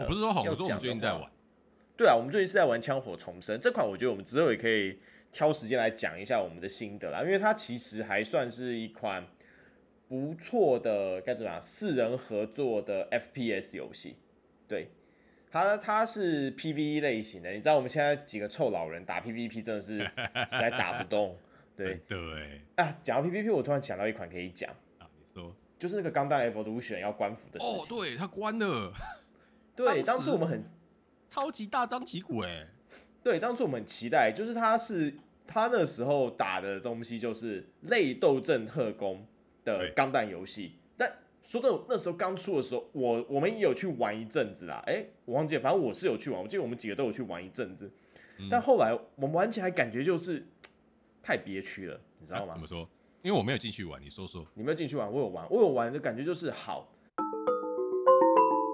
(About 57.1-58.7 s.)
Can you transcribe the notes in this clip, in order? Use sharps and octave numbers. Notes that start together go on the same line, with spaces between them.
D#4 E6
A4
B4 D#6
D#4
F#4
F#4
C5 C6
E4
A4 B5
D#4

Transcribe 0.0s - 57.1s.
我不是说红，我说我们最近在玩。对啊，我们最近是在玩枪火重生这款，我觉得我们之后也可以挑时间来讲一下我们的心得啦，因为它其实还算是一款 不错的该怎么讲四人合作的 FPS 游戏。对，它它是 PVE 类型的，你知道我们现在几个臭老人打 PVP 真的是实在打不动。对 对啊，讲到 PVP，我突然想到一款可以讲啊，你说。就是那个钢弹 Evolution 要关服的事情。哦，对，它关了。对，当时我们很超级大张旗鼓哎。对，当初我们很期待，就是他是他那时候打的东西就是类斗阵特工的钢弹游戏，但说真的，那时候刚出的时候，我我们也有去玩一阵子啦。哎、欸，我忘记了，反正我是有去玩，我记得我们几个都有去玩一阵子。嗯、但后来我们玩起来感觉就是太憋屈了，你知道吗？怎么说？因为我没有进去玩，你说说。你没有进去玩，我有玩，我有玩的感觉就是好。